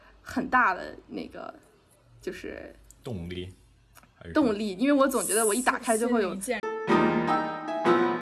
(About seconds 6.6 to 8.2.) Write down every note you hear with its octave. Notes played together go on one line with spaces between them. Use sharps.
A4
E2 F3 G3 G#3 A#3 D#4
D#4 G5 E6
E5 G#5
B1 B2 F3 B4 F#5 E6